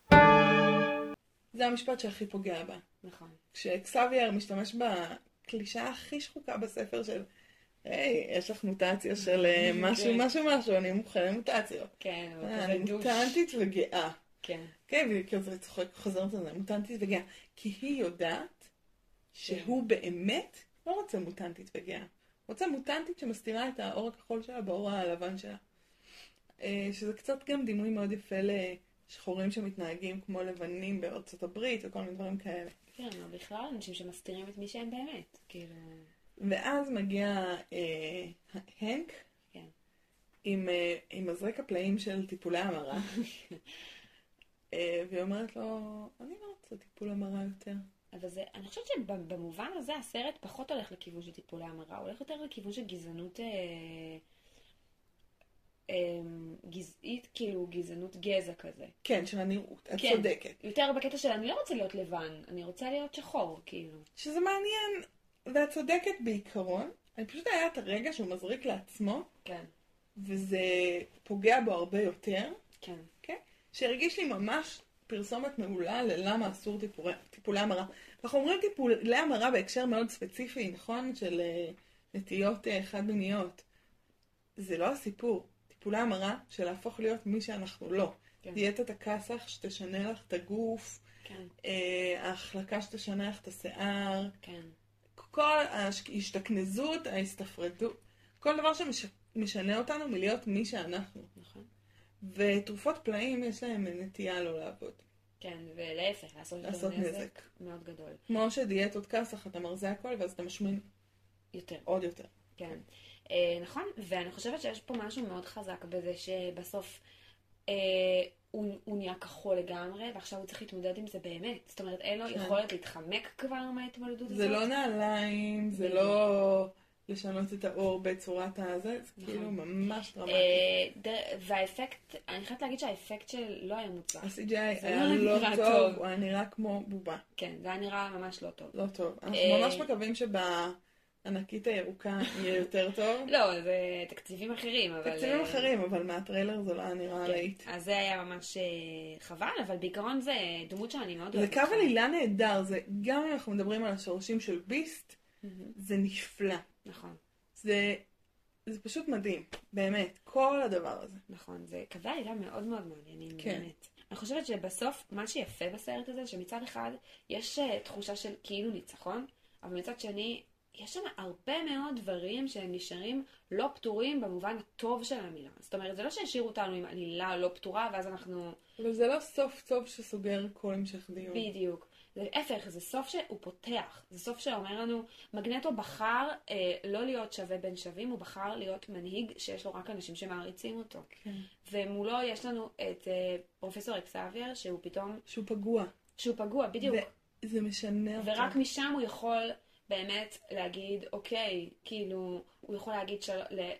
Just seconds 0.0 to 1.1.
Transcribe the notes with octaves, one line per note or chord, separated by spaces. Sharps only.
D#3 G#3 D4 A4 D5 G#5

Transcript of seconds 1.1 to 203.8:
זה המשפט שהכי פוגע בה. נכון. כשאקסבייר משתמש בקלישה הכי שחוקה בספר של, היי, יש לך מוטציה של אה, משהו, כן. משהו, משהו, אני מוכן למוטציות. כן, אבל אה, כזה אני דוש. מוטנטית וגאה. כן. כן, והיא כזה צוחק, חוזרת על זה, מוטנטית וגאה. כי היא יודעת שהוא באמת לא רוצה מוטנטית וגאה. רוצה מוטנטית שמסתירה את האור הכחול שלה באור הלבן שלה. אה, שזה קצת גם דימוי מאוד יפה לשחורים שמתנהגים כמו לבנים בארצות הברית וכל מיני דברים כאלה. כן, אבל בכלל אנשים שמסתירים את מי שהם באמת. כאילו, ואז מגיע אה, הנק כן. עם, אה, עם מזרק הפלאים של טיפולי המרה. אה, והיא אומרת לו, אני לא רוצה טיפול המרה יותר. אבל זה, אני חושבת שבמובן הזה הסרט פחות הולך לכיוון של טיפולי המרה, הוא הולך יותר לכיוון של גזענות אה, אה, גזעית, כאילו גזענות גזע כזה. כן, של הנראות, את כן. צודקת. יותר בקטע של אני לא רוצה להיות לבן, אני רוצה להיות שחור, כאילו. שזה מעניין, ואת צודקת בעיקרון. אני פשוט היה את הרגע שהוא מזריק לעצמו, כן, וזה פוגע בו הרבה יותר, כן, כן? שהרגיש לי ממש פרסומת מעולה ללמה אסור טיפולי, טיפולי המרה. אנחנו אומרים טיפולי המרה בהקשר מאוד ספציפי, נכון? של אה, נטיות אה, חד-מיניות. זה לא הסיפור. טיפולי המרה של להפוך להיות מי שאנחנו לא. כן. דיאטת הכסח שתשנה לך את הגוף, כן, אה, ההחלקה שתשנה לך את השיער, כן, כל ההשתכנזות, ההסתפרדות, כל דבר שמשנה אותנו מלהיות מי שאנחנו. נכון. ותרופות פלאים יש להם נטייה לא לעבוד. כן, ולהפך, לעשות לעשות נזק נזק. מאוד גדול. כמו שדיאטות כסח, אתה מרזה הכל ואז אתה משמין יותר. עוד יותר. כן. אה, נכון, ואני חושבת שיש פה משהו מאוד חזק בזה שבסוף אה, הוא, הוא נהיה כחול לגמרי, ועכשיו הוא צריך להתמודד עם זה באמת. זאת אומרת, אין לו כן. יכולת להתחמק כבר מההתמודדות הזאת. זה לא נעליים, זה. לא לשנות את האור בצורת הזה, זה נכון. כאילו ממש דרמטי. אה, דר- והאפקט, אני חייבת להגיד שהאפקט של לא היה מוצלח. ה-CGI זה היה לא לא טוב, טוב. הוא היה נראה כמו בובה. כן, זה היה נראה ממש לא טוב. לא טוב. אנחנו אה, ממש מקווים שבענקית הירוקה יהיה יותר טוב. לא, זה תקציבים אחרים, אבל... תקציבים אה, אחרים, אבל מהטריילר זה לא היה נראה כן. להיט. אז זה היה ממש אה, חבל, אבל בעיקרון זה דמות שאני מאוד זה אוהבת. קו עלילה נהדר, זה גם אם אנחנו מדברים על השורשים של ביסט, זה נפלא. נכון. זה, זה פשוט מדהים, באמת, כל הדבר הזה. נכון, זה קווי עלילה מאוד מאוד מעניינים, כן. באמת. אני חושבת שבסוף, מה שיפה בסרט הזה, שמצד אחד יש אה, תחושה של כאילו ניצחון, אבל מצד שני, יש שם הרבה מאוד דברים שהם נשארים לא פתורים במובן הטוב של המילה. זאת אומרת, זה לא שהשאירו אותנו עם עלילה לא פתורה, ואז אנחנו... אבל זה לא סוף טוב שסוגר כל המשך דיון. בדיוק. להפך, זה סוף שהוא פותח. זה סוף שאומר לנו, מגנטו בחר אה, לא להיות שווה בין שווים, הוא בחר להיות מנהיג שיש לו רק אנשים שמעריצים אותו. כן. ומולו יש לנו את אה, פרופסור אקסאבייר, שהוא פתאום, שהוא פגוע. שהוא פגוע, בדיוק. וזה משנה אותו. ורק משם הוא יכול באמת להגיד, אוקיי, כאילו, הוא יכול להגיד של... ל...